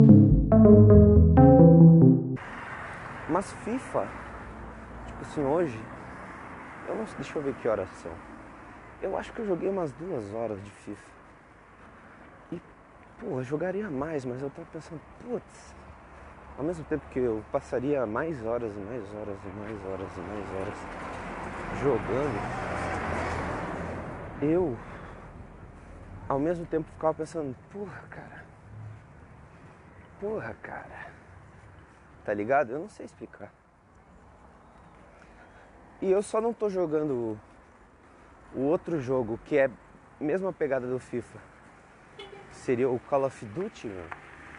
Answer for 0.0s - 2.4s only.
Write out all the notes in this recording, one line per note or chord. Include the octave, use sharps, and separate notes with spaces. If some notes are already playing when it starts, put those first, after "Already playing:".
Already playing: C#3 A3
G#2
G#1
G#1 A3
G#3
G#2
E2 G#3
E2
C#3 C4
E3
E3
C3